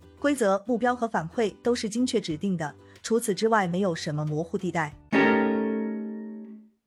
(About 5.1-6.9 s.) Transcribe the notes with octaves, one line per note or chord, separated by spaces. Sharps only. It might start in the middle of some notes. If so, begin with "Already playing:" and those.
A3 C#4 D#4 G4 A4 A#4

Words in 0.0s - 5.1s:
规则、目标和反馈都是精确指定的，除此之外没有什么模糊地带。